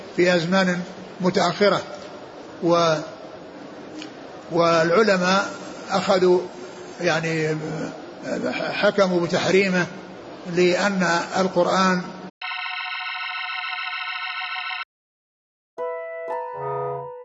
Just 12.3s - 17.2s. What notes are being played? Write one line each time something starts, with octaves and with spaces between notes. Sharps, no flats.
F#5 A#5 C6 E6
B4 E5
B4 A5 A#5
E2 C#3